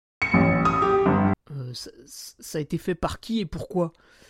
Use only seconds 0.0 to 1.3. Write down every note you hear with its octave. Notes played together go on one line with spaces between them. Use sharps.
C#7
A1
D#6
G4
G1